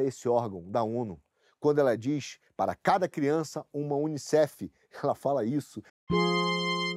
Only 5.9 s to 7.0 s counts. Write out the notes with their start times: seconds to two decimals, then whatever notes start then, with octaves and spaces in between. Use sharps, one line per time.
6.10 F3 F4 G#4 C6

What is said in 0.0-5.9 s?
esse órgão da ONU, quando ela diz para cada criança uma Unicef, ela fala isso,